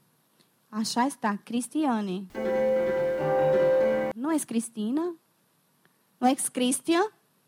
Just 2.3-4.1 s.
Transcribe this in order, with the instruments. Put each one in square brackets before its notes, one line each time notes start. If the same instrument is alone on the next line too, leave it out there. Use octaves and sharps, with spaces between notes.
[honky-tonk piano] A3 [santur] C4 G4 C5
[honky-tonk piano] G3
A3
F3
G3
F3
[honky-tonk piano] D#3 [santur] D4 G4 C5
[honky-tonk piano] D#3
G3
F3
A3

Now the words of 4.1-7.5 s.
Não é Cristina? Não é Christian?